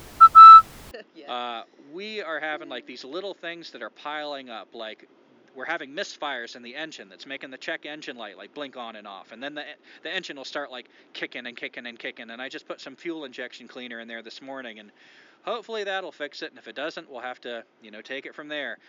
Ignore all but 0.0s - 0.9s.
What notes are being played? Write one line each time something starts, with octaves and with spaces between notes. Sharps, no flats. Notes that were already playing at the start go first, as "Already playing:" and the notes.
E6
E6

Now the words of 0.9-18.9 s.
yeah. Uh, we are having like these little things that are piling up. Like we're having misfires in the engine that's making the check engine light like blink on and off, and then the the engine will start like kicking and kicking and kicking. And I just put some fuel injection cleaner in there this morning, and hopefully that'll fix it. And if it doesn't, we'll have to you know take it from there.